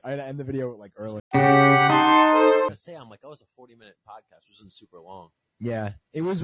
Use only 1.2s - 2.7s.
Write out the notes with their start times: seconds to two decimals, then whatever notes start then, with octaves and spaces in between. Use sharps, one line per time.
1.34 C#3 G4 F#5
1.90 D#4 F#5 A5 C6
2.33 A4 C5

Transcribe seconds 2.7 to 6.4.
gonna say, I'm like, that was a 40 minute podcast. It wasn't super long. Yeah, it was.